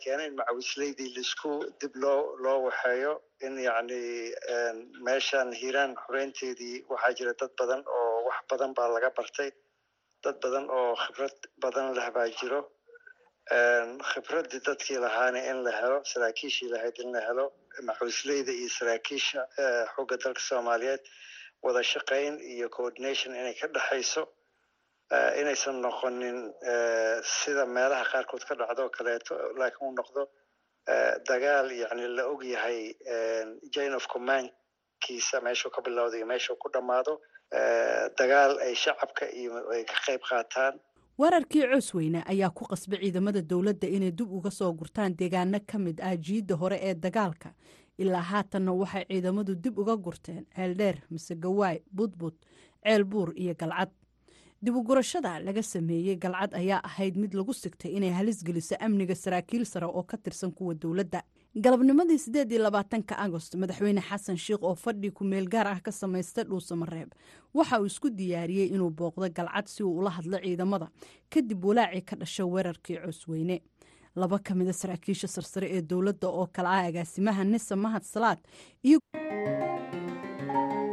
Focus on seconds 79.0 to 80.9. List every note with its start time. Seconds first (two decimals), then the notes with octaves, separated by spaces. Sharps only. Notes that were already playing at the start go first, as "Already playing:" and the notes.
79.14 D#4
79.30 G#3 G5
79.46 C#3 D#5
79.61 F4 G5
79.77 C4
79.93 F3
80.08 C4
80.23 G3
80.39 C#3
80.49 G#5
80.54 C#4 A#5
80.70 G#3 G#5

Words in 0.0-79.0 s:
keenay in macawisleydii la isku dib loo loo waxeeyo in yacni meeshan hiiraan xoreynteedii waxaa jira dad badan oo wax badan baa laga bartay. Dad badan oo khibrad badan leh baa jiro. Khibraddii dadkii lahaana in la helo saraakiishii lahayd in la helo maxuusleyda iyo saraakiisha xooga dalka soomaaliyeed wada shaqayn iyo coordination inay ka dhexayso inaysan noqonin sida meelaha qaarkood ka dhacdo kaleeto laakiin uu noqdo dagaal yani la og yahay jane of commandkiisa meeshuu ka bilowda iyo meeshuu ku dhammaado dagaal ay shacabka iyo ay ka qayb qaataan. Weerarkii coosweyne ayaa ku qasbay ciidamada dowladda inay dib uga soo gurtaan deegaano ka mid ah jiidda hore ee dagaalka. Ilaa haatanna waxay ciidamadu dib uga gurteen ceeldheer mise gawaay budbud ceel buur iyo galcad dibugurashada laga sameeyey galcad ayaa ahayd mid lagu sigtay inay halis geliso amniga saraakiil sare oo ka tirsan kuwa dowladda. Galabnimadii sideed iyo labaatanka agost madaxweyne xasan sheikh oo fadhi ku-meel gaar ah ka samaysta dhuusamareeb waxa uu isku diyaariyey inuu booqdo galcad si uu ula hadlo ciidamada kadib walaacii ka dhasha weerarkii cosweyne laba ka mida saraakiisha sarsare ee dowladda oo kale ah agaasimaha nisa mahad salaad iyo